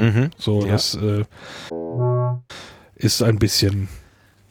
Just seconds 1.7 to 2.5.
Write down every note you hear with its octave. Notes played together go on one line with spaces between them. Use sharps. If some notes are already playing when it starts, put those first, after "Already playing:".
Already playing: E2
B2